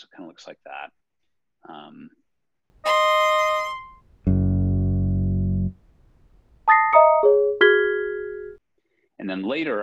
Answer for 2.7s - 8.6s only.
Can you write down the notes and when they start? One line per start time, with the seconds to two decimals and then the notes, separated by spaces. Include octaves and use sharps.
2.85 D#5 C6
4.27 F#1 F#2
6.68 A5 D#6 A6 A#6 C7
6.93 D#5 E5 A#5 D#6 C#7
7.23 G#4 C#5
7.61 F#4 G#4 F6 G#6 B6 G7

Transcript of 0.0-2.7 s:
it kind of looks like that. Um,